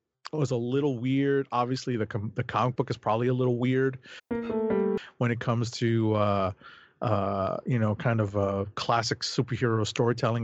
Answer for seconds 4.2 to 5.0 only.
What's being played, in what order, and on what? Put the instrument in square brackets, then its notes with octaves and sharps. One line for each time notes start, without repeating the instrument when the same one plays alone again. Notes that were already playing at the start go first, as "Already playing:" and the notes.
[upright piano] A#3
A3
G3